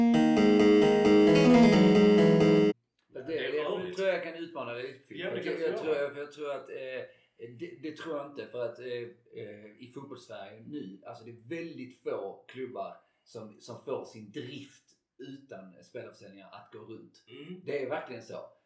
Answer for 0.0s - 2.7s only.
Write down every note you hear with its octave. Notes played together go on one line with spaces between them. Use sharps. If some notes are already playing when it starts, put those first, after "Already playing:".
Already playing: A#3
D#3
G#2
G#2
D#3
G#2
E3
C#4
B3
E3 A#3
G#3
G#2 F#3
G#2
E3
G#2